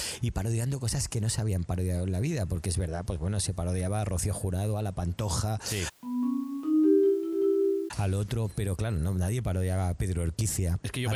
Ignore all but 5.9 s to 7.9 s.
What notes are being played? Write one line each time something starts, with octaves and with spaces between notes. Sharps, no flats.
B3
C#4
D#4
G4
E4
E4
G4
E4
G4
E4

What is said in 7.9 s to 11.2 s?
al otro, pero claro, no, nadie parodiaba a Pedro Orquicia, Es que yo a me